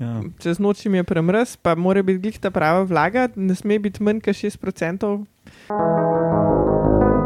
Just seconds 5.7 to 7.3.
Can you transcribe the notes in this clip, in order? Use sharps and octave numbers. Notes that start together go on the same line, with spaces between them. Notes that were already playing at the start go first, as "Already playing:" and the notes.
Already playing: G#3
E3
D#4
E3
G#2
G#1
D#3
G#1
B3